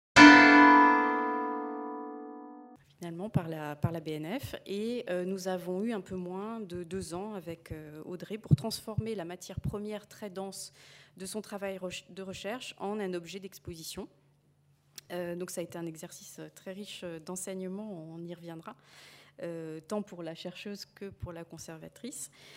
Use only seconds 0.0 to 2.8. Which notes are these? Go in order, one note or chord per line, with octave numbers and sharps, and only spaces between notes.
A#3 B3 D4 E4 A4 C5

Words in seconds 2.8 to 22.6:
finalement par la, BNF et nous avons eu un peu moins de deux ans avec Audrey pour transformer la matière première très dense de son travail de recherche en un objet d'exposition. donc ça a été un exercice très riche d'enseignement, on y reviendra. Euh, tant pour la chercheuse que pour la conservatrice.